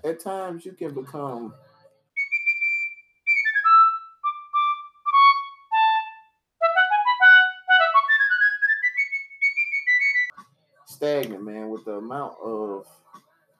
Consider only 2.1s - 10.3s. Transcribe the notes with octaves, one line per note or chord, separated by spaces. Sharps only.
C#7
D7
D7
D7
D7
C#7
A6
G#6
E6
D6
D6
D6
C#6
A5
E5
F#5
G#5
B5
F#5
F#5
E5
C#6
A6
G#6
F#6
G#6
G#6
A6
B6
C#7
C#7
C#7
D7
C#7
B6
C#7
B6